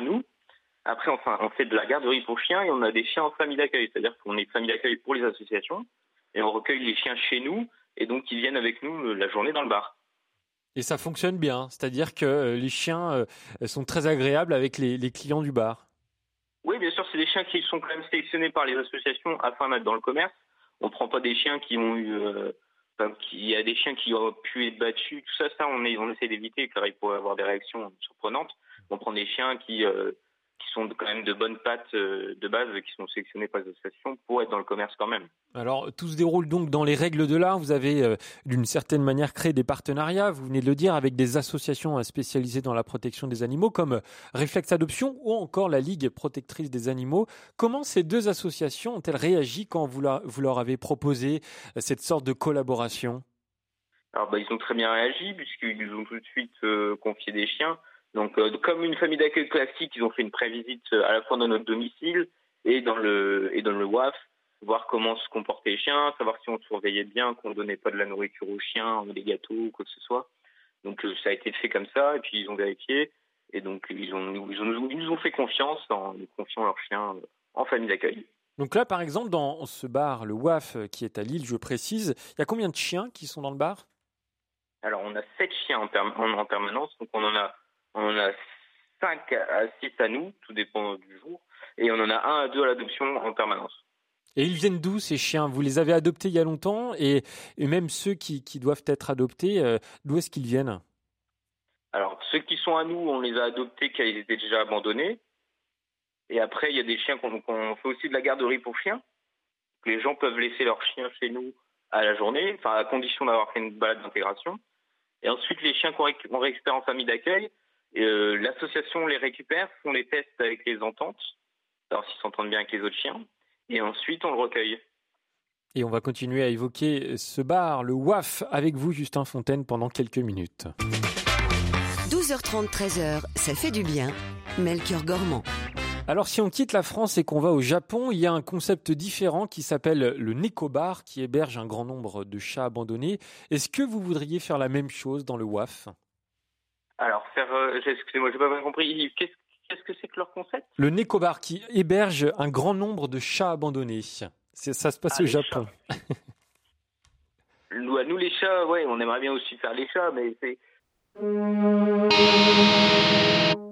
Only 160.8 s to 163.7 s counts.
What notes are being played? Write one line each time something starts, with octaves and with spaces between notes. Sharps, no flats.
G#3
E3 D#4